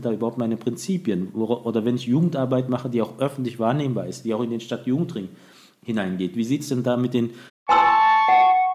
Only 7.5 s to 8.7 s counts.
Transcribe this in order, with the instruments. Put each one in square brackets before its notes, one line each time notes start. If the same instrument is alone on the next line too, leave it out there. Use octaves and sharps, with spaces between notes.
[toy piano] G#5 C6 E6 [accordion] A5 [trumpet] C#6
[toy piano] F#5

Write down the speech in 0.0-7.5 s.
da überhaupt meine Prinzipien? Oder wenn ich Jugendarbeit mache, die auch öffentlich wahrnehmbar ist, die auch in den Stadtjugendring hineingeht. Wie sieht es denn da mit den